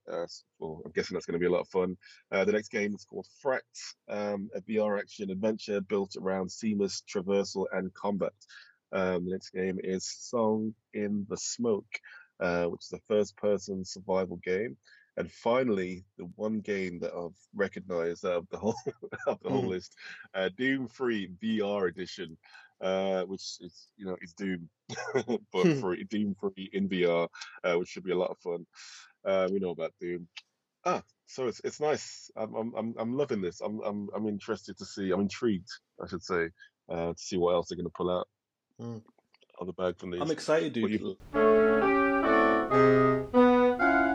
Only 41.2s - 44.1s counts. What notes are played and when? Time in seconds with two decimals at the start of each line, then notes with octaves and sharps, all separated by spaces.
41.34 D3 A3 C#4
41.82 C#4 G4
42.23 A3 C4 C#4 E4 F#4 D5
42.70 C3 G#4 D#5
43.34 B3
43.80 C#4 E4 F4 F5 F#5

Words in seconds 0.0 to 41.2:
Uh, well, I'm guessing that's going to be a lot of fun. Uh, the next game is called Fracked, um, a VR action adventure built around seamless traversal and combat. Um, the next game is Song in the Smoke, uh, which is a first person survival game. And finally, the one game that I've recognized out of the whole of the whole Mm. list, uh, Doom Free VR Edition, uh, which is you know is Doom, but for Doom Free in VR, uh, which should be a lot of fun. Uh, we know about Doom. Ah, so it's it's nice. I'm I'm I'm, I'm loving this. I'm I'm I'm interested to see. I'm intrigued, I should say, uh, to see what else they're going to pull out Mm. of the bag from these. I'm excited, What are dude.